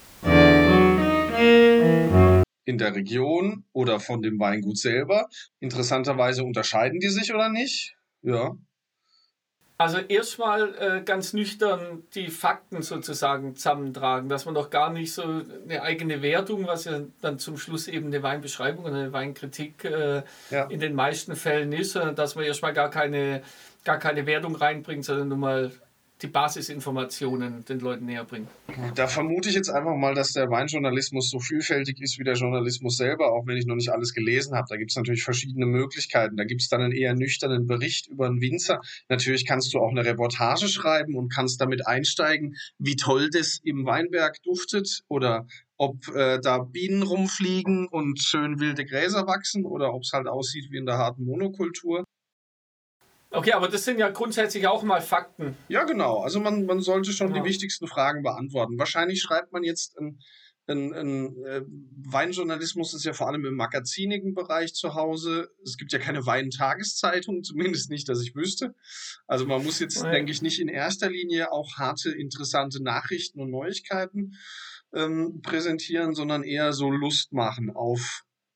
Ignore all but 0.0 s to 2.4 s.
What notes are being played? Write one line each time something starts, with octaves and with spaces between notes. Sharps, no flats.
E2 D3 D5
F#3
D#4
A#3
E3
F#2